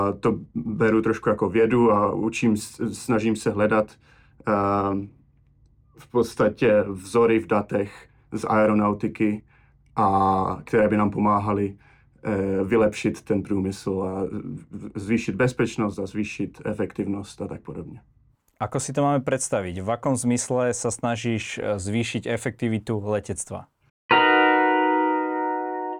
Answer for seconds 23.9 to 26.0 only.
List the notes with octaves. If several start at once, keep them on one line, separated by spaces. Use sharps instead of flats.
D#4 F#4 A#4 B4